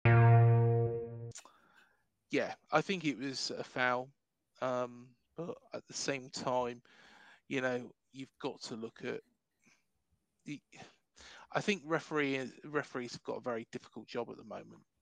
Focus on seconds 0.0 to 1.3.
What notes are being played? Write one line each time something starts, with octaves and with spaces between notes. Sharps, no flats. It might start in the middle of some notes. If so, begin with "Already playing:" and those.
A#2